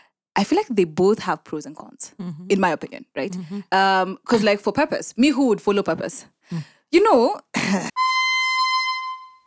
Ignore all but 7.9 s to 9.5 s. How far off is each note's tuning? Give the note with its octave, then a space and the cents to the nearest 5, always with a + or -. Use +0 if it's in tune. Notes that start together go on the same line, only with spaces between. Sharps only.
C6 -20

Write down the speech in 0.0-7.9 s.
I feel like they both have pros and cons, mm-hmm. in my opinion, right? Mm-hmm. Um, because like for purpose, me who would follow purpose, hmm. you know,